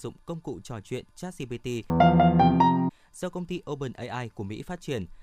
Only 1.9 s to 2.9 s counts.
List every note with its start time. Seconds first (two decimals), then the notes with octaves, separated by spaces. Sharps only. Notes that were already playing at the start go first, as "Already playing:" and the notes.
Already playing: E2
2.00 F3 F5
2.20 F5
2.39 C3 G5
2.60 A#5